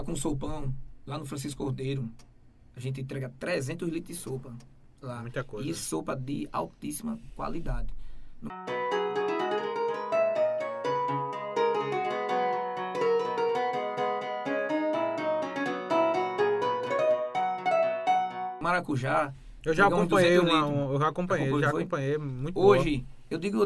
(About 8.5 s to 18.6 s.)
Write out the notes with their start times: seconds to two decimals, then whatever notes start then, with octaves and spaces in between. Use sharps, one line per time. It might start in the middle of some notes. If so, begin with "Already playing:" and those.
Already playing: F#3
8.67 B2 B4
8.91 F#3 G#4
9.15 B2 G#4
9.28 E4
9.39 G#3 F#4
9.51 G#4
9.58 A#4
9.63 G#3
9.76 A#4
9.88 G#3
9.94 B4
10.12 A#2 E5
10.35 A#2 D#5
10.60 A#2 C#5
10.84 C#3 B4
11.08 C#3
11.33 G#3
11.56 G#3 A#4
11.74 G#4
11.80 C#3
11.92 F#4
12.05 G#3
12.10 B3
12.29 F#3 B3
12.53 F#3
12.77 F#3
12.95 B4
13.01 F#3 A#4
13.19 B4
13.25 B2
13.38 A#4
13.49 B2
13.55 B3
13.73 G#3 B3
13.97 G#3 B3
14.21 G#3 B3
14.45 G#3 C#4
14.69 G#3 D#4
14.93 A#2 E4
15.18 F#3 D#4
15.42 F#3 C#4
15.56 C#4
15.66 F#3 B3
15.90 A#2 E4
16.14 F#3 F#4
16.38 A#2 G#4
16.62 B2 B4
16.83 B4
16.86 B2 C#5
16.99 D#5
17.10 B2
17.35 F#3 F#5
17.58 F#3
17.66 F#5
17.71 E5
17.83 B2
18.06 F#3 F#5
18.30 B2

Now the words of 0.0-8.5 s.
com sopão lá no Francisco Cordeiro, a gente entrega 300 litros de sopa lá. Muita coisa. E sopa de altíssima qualidade. No